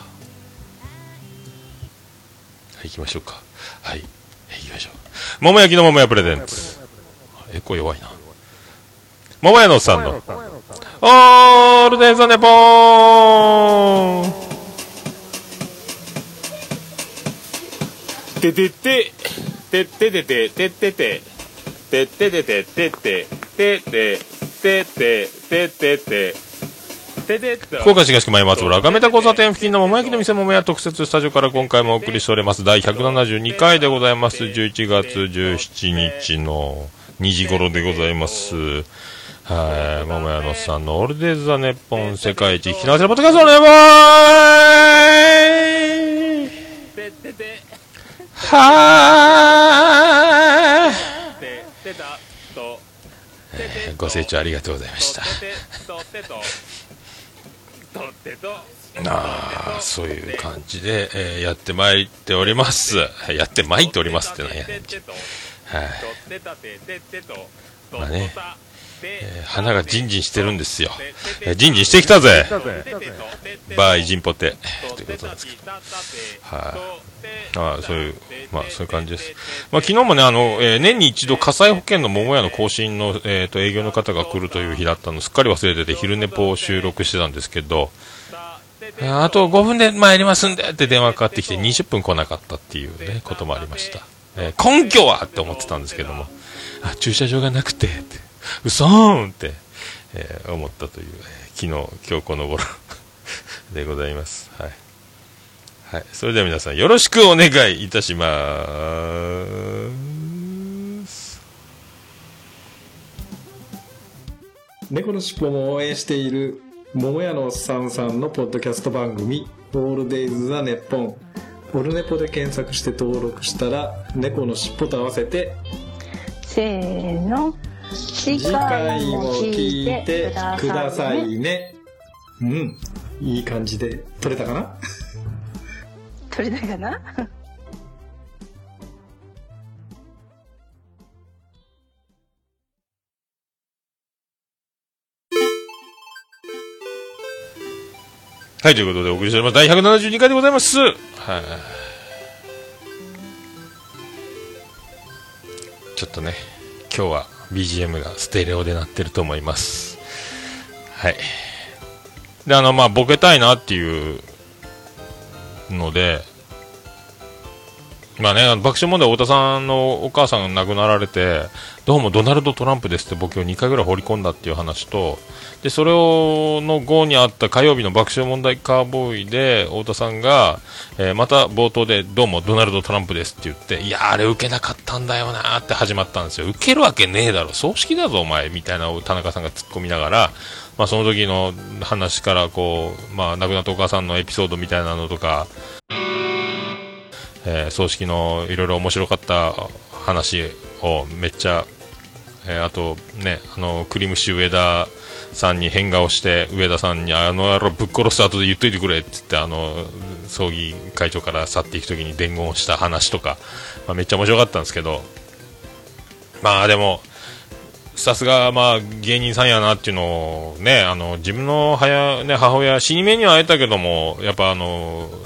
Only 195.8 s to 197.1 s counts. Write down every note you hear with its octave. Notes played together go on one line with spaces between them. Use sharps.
A2 G3 F#4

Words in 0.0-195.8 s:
はい、行きましょうか。はい、行きましょう。桃焼きの桃屋プレゼンツ。エコ弱いな。桃屋のおっさんの、オールデンザネポーンててて、てっててて、てってて、てっててて、てって、てって、てって、てってて、ててって、福岡市東区前松原、亀田交差点付近の桃焼きの店桃屋特設スタジオから今回もお送りしております。第172回でございます。11月17日の2時頃でございます。はい、桃屋のさんのオールデイズ・ザ・ネッポン世界一引き流せるポッドキャストお願いしますてってて、はて、てた、と、ーご清聴ありがとうございました。あ、そういう感じで、えーやってまいっております。やってまいっておりますってなんやねん。はい。まあねえー花がジンジンしてるんですよ。えージンジンしてきたぜバイジンポテ。ということなんですけど。はい。ああ、そういう、まあそういう感じです。まあ昨日もね、あの、えー年に一度火災保険の桃屋の更新の、えっ、と、営業の方が来るという日だったの、すっかり忘れてて昼寝ぽを収録してたんですけど、あーあと5分で参りますんでって電話かかってきて20分来なかったっていうね、こともありました。えー根拠はって思ってたんですけども、あ、駐車場がなくて、って、うそーんって、えー思ったという、えー昨日、今日この頃でございます。はい。はい。それでは皆さんよろしくお願いいたします。猫のしっぽも応援している桃屋のおっさんさんのポッドキャスト番組「オールデイズ・ザ・ネッポン」オルネポで検索して登録したら猫のしっぽと合わせてせーの次次回も聞いてくださいねねうんいい感じで撮れたかな？取れたかな？はい、ということでお送りしております。第172回でございます。はい。ちょっとね、今日は BGM がステレオで鳴ってると思います。はい。で、あの、まあ、ボケたいなっていうので、まあね、爆笑問題太田さんのお母さんが亡くなられて、どうもドナルド・トランプですってボケを2回ぐらい放り込んだっていう話と、で、それを、の後にあった火曜日の爆笑問題カーボーイで、太田さんが、えーまた冒頭で、どうもドナルド・トランプですって言って、いや、あれ受けなかったんだよなって始まったんですよ。受けるわけねえだろ、葬式だぞ、お前、みたいな田中さんが突っ込みながら、まあ、その時の話から、こう、まあ、亡くなったお母さんのエピソードみたいなのとか、